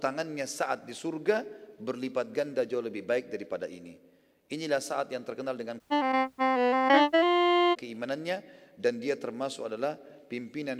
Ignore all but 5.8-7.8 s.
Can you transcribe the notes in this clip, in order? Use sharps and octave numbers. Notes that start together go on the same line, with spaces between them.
D4
C4
C4
C4
B3
C4
C#4
D#4
D4
E4
F4